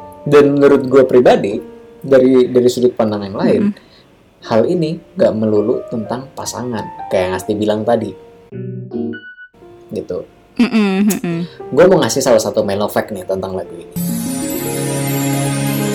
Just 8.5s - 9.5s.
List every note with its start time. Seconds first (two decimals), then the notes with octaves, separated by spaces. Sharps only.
8.52 B2 F#3 G3
8.91 G#2 G#3 A#3 D#4 F4 F#4
9.13 F#6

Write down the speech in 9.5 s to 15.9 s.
gitu Mm-mm, mm-mm. gue mau ngasih salah satu fact nih tentang lagu ini